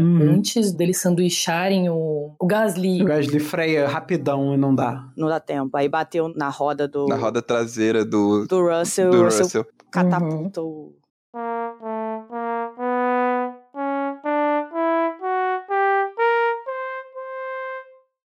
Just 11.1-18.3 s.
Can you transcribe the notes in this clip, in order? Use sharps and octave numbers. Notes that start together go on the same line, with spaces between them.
A#3
A3
A#3
B3
C#4
D4
E4
F#4
G4
A#4
C5
C5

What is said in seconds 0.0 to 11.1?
Uhum. Antes deles sanduicharem o, o Gasly. O Gasly freia rapidão e não dá. Não dá tempo. Aí bateu na roda do, Na roda traseira do, do Russell. do Russell Russell. catapultou